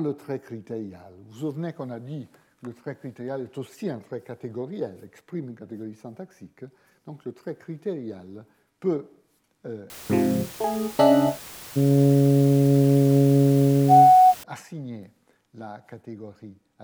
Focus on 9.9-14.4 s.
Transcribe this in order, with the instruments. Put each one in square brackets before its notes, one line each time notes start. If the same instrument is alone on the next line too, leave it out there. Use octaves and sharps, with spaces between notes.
[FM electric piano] G#2 C3 F3
A3 G#4
C#3 D4 G#4 D#5 E5 F#6
[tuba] C#3
[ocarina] F#5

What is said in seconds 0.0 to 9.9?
le trait critérial. Vous vous souvenez qu'on a dit que le trait critérial est aussi un trait catégoriel, exprime une catégorie syntaxique. Donc le trait critérial peut euh,